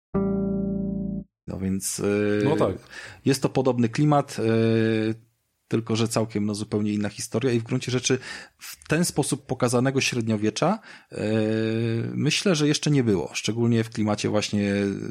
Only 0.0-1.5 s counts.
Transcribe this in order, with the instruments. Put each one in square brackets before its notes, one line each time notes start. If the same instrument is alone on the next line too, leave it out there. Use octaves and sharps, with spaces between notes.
[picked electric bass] A1 G3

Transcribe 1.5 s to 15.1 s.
No więc e, no tak. jest to podobny klimat. Tylko że całkiem no, zupełnie inna historia i w gruncie rzeczy w ten sposób pokazanego średniowiecza yy, myślę, że jeszcze nie było, szczególnie w klimacie właśnie